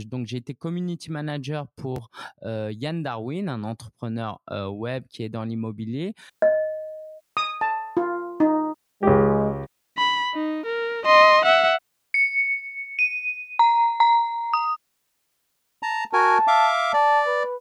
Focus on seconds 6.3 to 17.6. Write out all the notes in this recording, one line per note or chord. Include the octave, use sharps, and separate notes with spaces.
D#5
D#6
A5
F4
D#4
C#2 G#3 G4
B5
D#4
A#4
D#5 C6
E5 F#5
C#7
D#7
A#5
A#5
D#6
A5 A#5
F#4 A#4 G#5 A5
E5 F5 D6
D5 A5
B4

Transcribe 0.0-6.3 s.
Donc j'ai été community manager pour euh, Yann Darwin, un entrepreneur euh, web qui est dans l'immobilier.